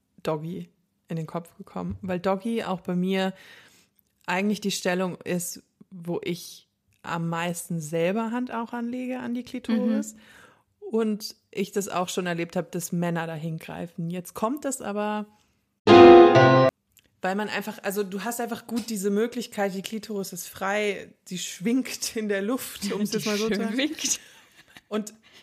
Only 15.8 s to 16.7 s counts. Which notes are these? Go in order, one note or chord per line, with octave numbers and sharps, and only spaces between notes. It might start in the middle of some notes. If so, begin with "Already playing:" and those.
B3 C4 F4 G#4 A4
C3 G4